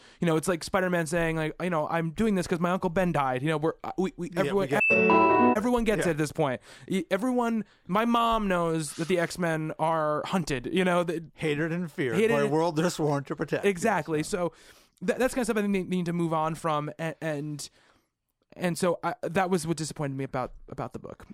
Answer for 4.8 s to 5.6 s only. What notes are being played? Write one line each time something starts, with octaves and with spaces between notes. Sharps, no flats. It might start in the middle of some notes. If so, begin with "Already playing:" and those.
Already playing: E7
F#3 A3
E4 G4 B5
D#4 F#4
B3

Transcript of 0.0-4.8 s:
You know, it's like Spider Man saying like, you know, I'm doing this because my uncle Ben died. You know, we're uh, we, we everyone get it.